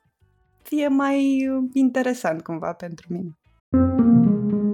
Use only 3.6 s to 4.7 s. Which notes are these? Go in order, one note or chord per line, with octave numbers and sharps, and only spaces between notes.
F2 C4
A#3
C3 F3
G#3
G#3